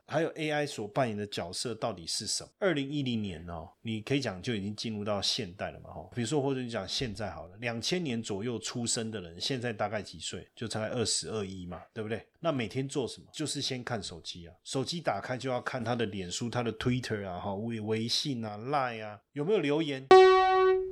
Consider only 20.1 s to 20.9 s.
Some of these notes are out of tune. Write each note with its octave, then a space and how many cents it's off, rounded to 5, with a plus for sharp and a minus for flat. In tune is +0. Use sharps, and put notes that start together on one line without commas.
F#4 +25